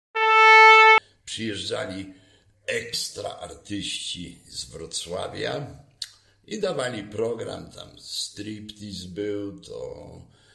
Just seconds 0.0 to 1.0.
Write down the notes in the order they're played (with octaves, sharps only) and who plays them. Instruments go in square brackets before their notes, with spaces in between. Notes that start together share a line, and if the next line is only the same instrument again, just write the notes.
[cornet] A4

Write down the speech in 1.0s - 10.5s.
przyjeżdżali ekstra artyści z Wrocławia i dawali program, tam striptease był, to